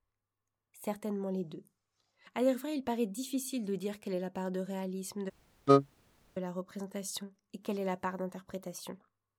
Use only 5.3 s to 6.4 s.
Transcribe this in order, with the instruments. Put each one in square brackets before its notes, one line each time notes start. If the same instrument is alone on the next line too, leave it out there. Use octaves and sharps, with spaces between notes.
[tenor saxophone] C#3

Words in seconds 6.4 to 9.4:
la représentation et quelle est la part d'interprétation.